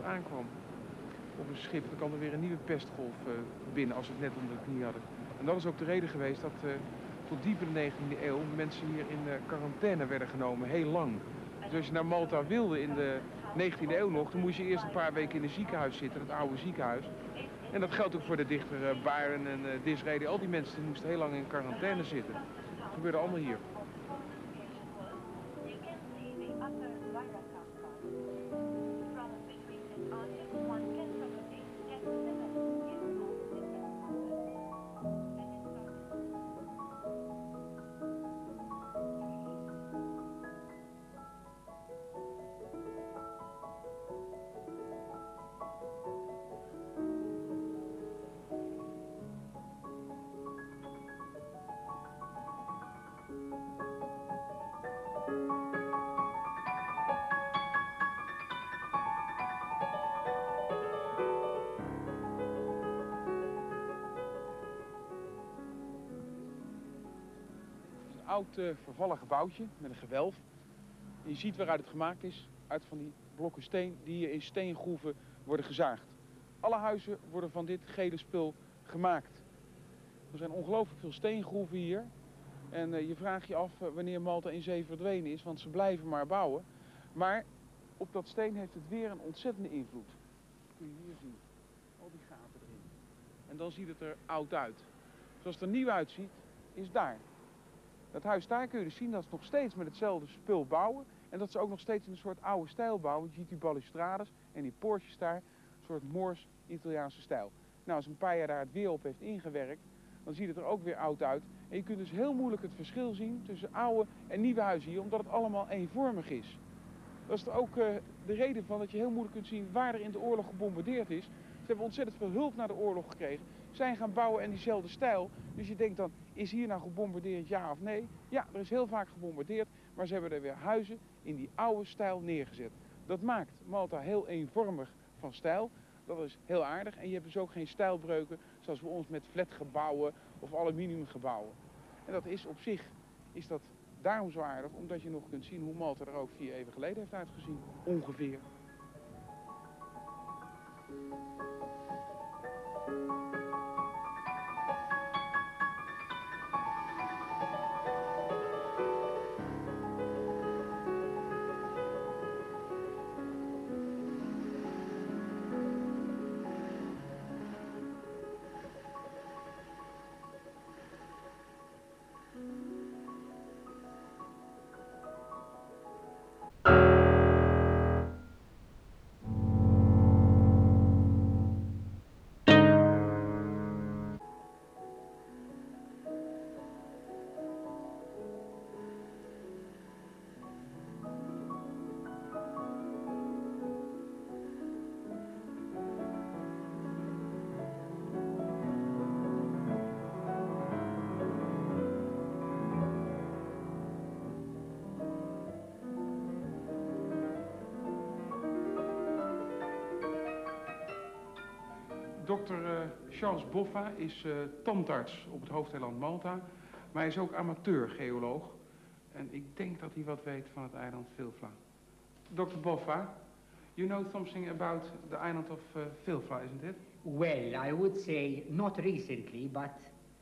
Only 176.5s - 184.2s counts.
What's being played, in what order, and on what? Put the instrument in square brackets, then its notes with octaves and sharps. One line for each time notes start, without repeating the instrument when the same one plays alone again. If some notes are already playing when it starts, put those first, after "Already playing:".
[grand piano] E1 F#3 C#5 E6 F6
[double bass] F#1 A2
[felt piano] G#2 D3 [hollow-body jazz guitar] D#4 D#5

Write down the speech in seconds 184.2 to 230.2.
Dr. Eh, Charles Boffa is uh, tandarts op het hoofdeiland Malta, maar hij is ook amateur-geoloog. En ik denk dat hij wat weet van het eiland Vilfla. Dr. Boffa, you know something about the island of uh, Vilfla, isn't it? Well, I would say not recently, but